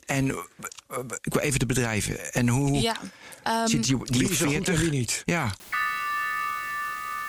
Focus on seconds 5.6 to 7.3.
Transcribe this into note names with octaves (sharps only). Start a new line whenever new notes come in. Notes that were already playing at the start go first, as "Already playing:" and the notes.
D6 D#6 F#6 A6 B6 C#7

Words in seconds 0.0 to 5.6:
En uh, ik wil even de bedrijven. En hoe ja, um, zit die, die op 40? Wie niet? Ja.